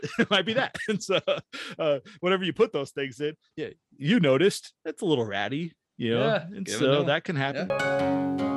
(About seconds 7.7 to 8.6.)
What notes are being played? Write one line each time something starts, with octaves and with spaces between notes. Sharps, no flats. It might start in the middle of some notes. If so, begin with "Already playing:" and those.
Already playing: C#3 G#3 C#4 G#5
F#5
F#2
C#3 G#3 C#4